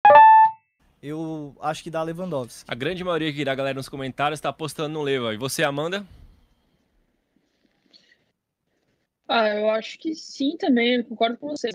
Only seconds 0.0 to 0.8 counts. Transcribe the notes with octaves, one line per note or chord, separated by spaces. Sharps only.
G#5
D5
A5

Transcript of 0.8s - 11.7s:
eu acho que dá Lewandowski. A grande maioria que da galera nos comentários está apostando no Leva. E você, Amanda? Ah, eu acho que sim também, concordo com vocês.